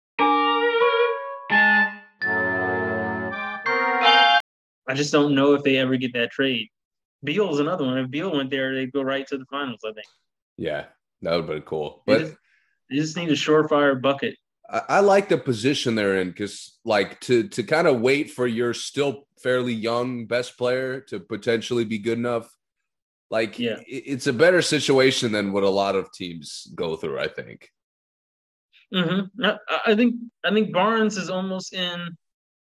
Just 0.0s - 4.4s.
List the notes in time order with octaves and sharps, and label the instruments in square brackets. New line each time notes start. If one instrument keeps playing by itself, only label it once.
[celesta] D4 G#5 [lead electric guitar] A#4 [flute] D6
[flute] C#5 [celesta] B5 C#6
[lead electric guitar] G#3 [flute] G#5 [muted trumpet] A5
[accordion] F#2 A2 F#3 [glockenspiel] A6
[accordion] G#3 G5 D6
[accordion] B3 C4 A#4 [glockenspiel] C#6 G6 C7
[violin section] F5 G6 [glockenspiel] G#5 E6 D#7